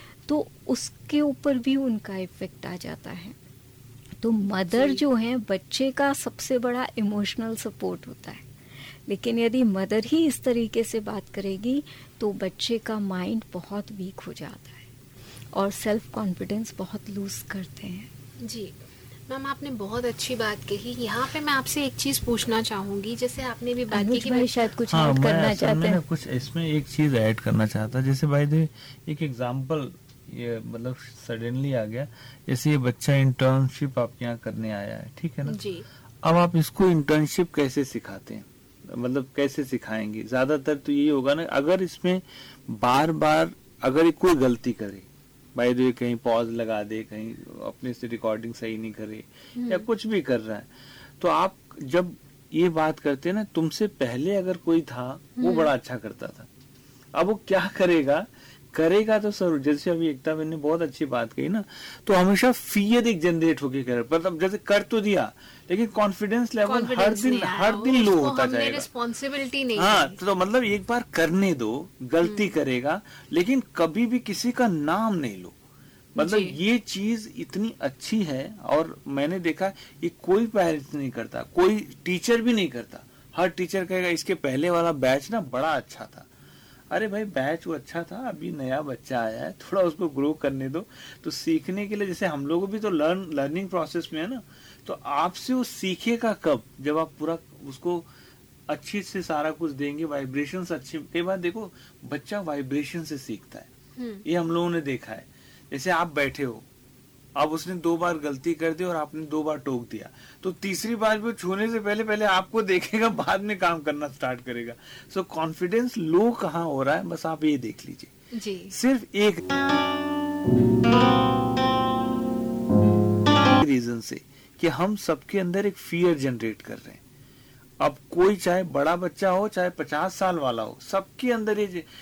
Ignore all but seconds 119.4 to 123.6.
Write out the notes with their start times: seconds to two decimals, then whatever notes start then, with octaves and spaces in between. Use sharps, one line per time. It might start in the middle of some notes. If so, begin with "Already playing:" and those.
Already playing: F#2
119.50 C#4
119.69 D4
120.44 C2 A#2 F#3
120.84 A#3
120.92 B3
121.00 C4
121.57 C4
122.69 G#2 F3 G#3
123.26 D4
123.36 C#4
123.45 C4